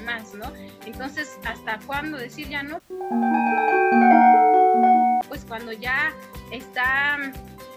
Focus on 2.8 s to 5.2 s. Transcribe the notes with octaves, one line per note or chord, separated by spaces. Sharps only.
F#4
G5
A#3 G#5
G5
D#4 G#5
G5
A4
G#5
F#4 G5
A#3 G5
F#5
D#4 F5
F#5
A4
F#4 F#5
A#3
F#5
D#4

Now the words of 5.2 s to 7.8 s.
Pues cuando ya está